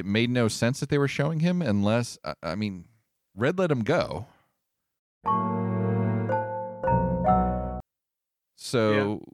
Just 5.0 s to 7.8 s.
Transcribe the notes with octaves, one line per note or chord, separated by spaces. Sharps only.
A2 F#3 A#3 A5 C#6
C5 A5
F1 B1 F2 C5 A#5
B1 F#3 D#5 F#5 E6